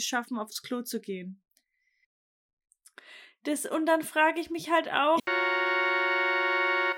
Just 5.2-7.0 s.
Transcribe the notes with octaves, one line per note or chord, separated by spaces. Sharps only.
F4 F#4 C#5 A#5